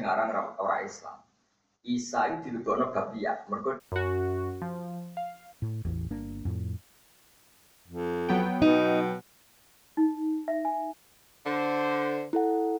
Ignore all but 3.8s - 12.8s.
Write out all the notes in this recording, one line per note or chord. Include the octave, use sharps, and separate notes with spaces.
F#2 F#4
F3
F5
A2
A1 E2
G1 A#3 D4
F2 A2
F2
F#3 B3 G5
B2 D#4
D#4
E5
G#5
D3 C5
E4 A4 F#5